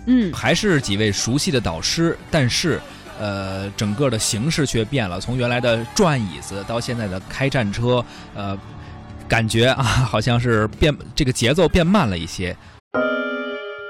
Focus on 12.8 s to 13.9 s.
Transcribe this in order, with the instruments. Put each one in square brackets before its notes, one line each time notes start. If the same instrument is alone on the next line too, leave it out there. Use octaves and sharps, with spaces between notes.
[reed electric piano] B3 C4 [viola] G#4 D5 [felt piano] D#5 [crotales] F6